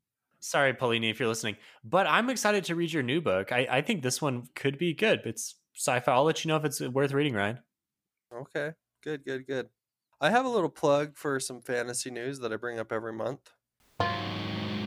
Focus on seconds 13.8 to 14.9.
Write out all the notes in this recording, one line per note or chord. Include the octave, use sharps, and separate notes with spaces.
G#2 F#3 F4